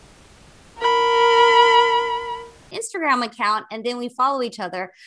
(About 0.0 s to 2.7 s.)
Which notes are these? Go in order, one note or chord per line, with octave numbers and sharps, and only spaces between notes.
A#4 B5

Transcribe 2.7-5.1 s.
Instagram account. And then we follow each other.